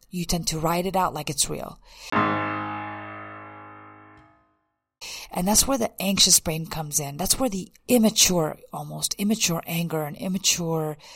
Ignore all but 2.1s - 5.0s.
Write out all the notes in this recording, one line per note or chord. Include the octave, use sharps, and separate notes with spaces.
G#1 G#2